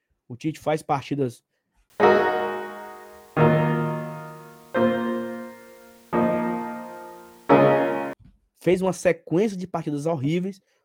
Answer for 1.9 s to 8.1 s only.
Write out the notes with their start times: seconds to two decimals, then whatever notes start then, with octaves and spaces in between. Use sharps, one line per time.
2.00 G#3 D#4 F#4 A#4
3.37 D#3 F#3 A#3 F4 A#4
4.74 A#3 F4 C5
6.13 F3 A#3 D#4
7.49 C#3 G#3 C#4 F4 A#4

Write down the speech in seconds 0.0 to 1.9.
O Tite faz partidas,